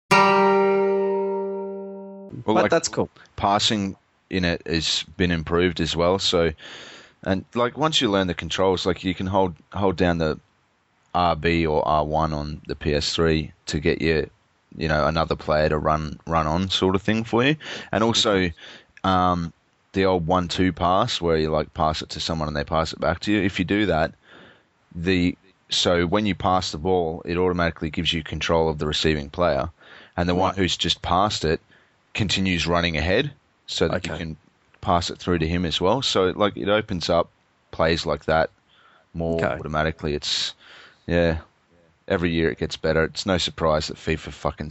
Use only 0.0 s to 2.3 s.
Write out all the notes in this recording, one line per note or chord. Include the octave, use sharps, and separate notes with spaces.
G3 G4 A#4